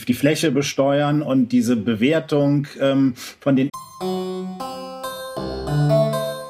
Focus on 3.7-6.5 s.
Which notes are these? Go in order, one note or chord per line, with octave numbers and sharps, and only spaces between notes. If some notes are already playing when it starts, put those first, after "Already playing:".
C6
F#3
C4
C5
C2
D3
A3
C5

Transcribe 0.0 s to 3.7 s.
die Fläche besteuern und diese Bewertung ähm, von den